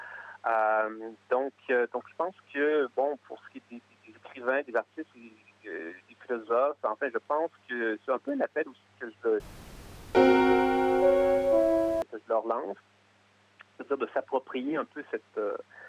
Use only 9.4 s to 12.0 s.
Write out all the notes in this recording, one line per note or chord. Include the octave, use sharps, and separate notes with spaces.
C4 F#4 A#4
C#5
E4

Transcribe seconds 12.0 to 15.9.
que je leur lance, c'est-à-dire de s'approprier un peu cette,